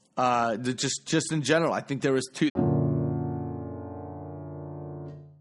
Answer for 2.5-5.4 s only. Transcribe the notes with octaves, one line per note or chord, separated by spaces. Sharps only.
F#2 A#2 D3